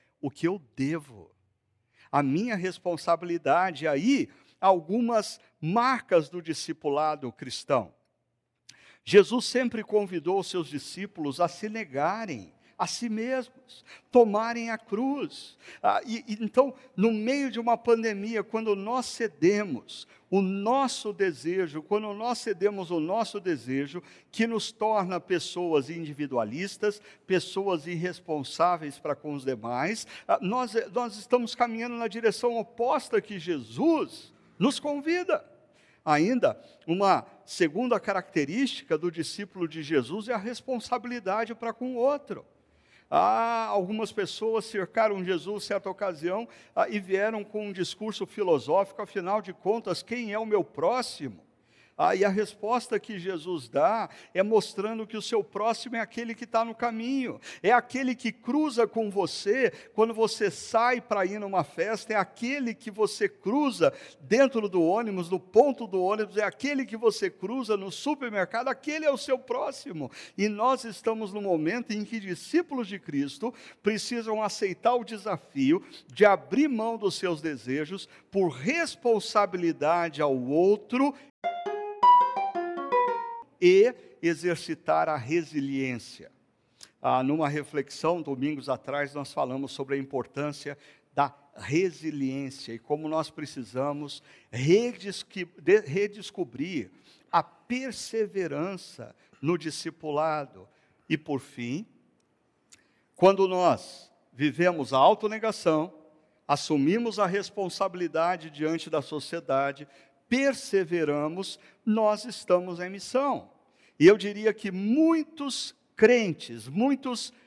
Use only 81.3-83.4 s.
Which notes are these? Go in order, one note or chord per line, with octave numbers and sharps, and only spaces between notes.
F5
G#4
B5
C5
G5
F4
C#4
B4
A#4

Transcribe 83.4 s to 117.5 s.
e exercitar a resiliência. Ah, numa reflexão, domingos atrás, nós falamos sobre a importância da resiliência e como nós precisamos redescobrir a perseverança no discipulado. E, por fim, quando nós vivemos a autonegação, assumimos a responsabilidade diante da sociedade, perseveramos, nós estamos em missão. E eu diria que muitos crentes, muitos